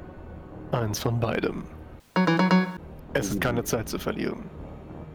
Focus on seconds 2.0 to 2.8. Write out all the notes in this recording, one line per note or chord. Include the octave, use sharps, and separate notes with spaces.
F#3
E3
F#3
F#3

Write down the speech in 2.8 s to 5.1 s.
Es ist keine Zeit zu verlieren.